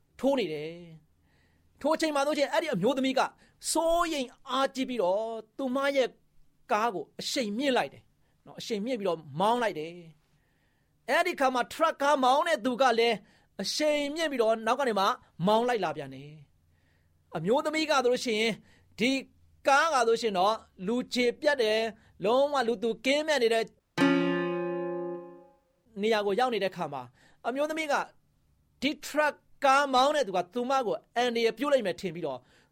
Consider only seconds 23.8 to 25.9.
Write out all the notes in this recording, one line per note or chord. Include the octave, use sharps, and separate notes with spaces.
F3 C#4